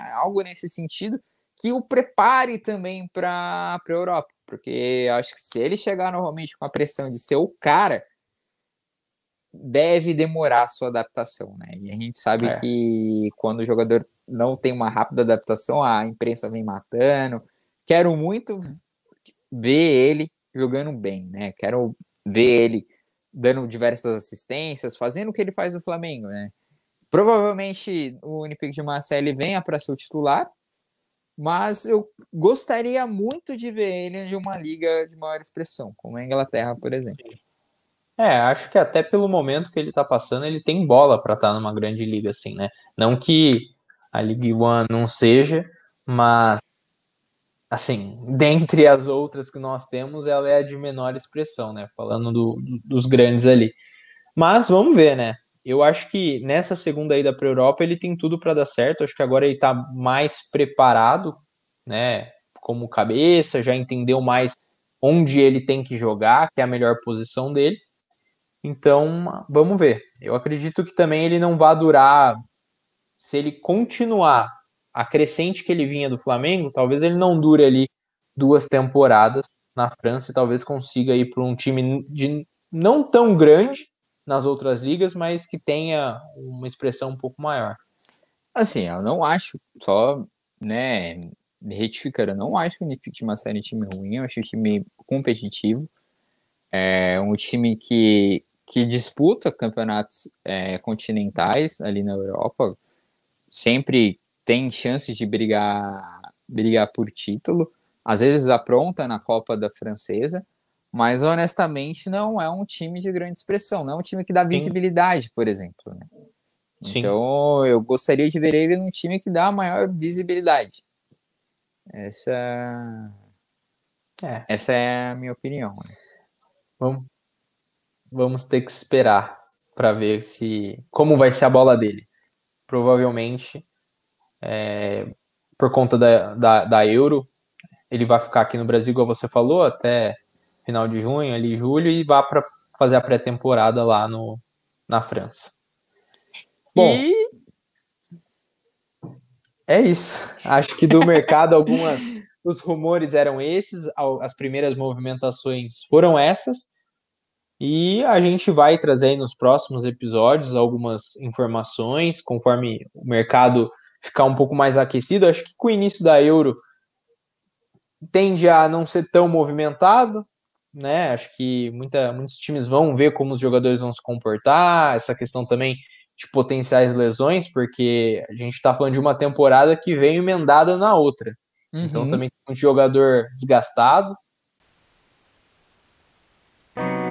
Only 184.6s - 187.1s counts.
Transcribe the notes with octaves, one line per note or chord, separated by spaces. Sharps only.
C3 F#3 B3 D#4 F#4